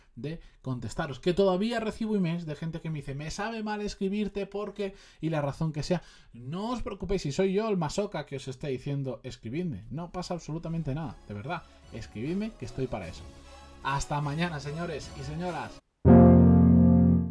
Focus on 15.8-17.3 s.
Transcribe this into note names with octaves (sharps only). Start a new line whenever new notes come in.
F2 C3 F3 A#3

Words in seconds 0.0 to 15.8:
de contestaros. Que todavía recibo emails de gente que me dice, me sabe mal escribirte porque, y la razón que sea. No os preocupéis si soy yo el masoca que os está diciendo escribidme. No pasa absolutamente nada, de verdad. Escribidme que estoy para eso. Hasta mañana, señores y señoras.